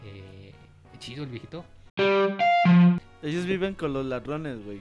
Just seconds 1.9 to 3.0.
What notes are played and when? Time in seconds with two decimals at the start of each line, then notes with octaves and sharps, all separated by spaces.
1.99 G3
2.40 F5
2.65 F3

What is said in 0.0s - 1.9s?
eh, chido el viejito.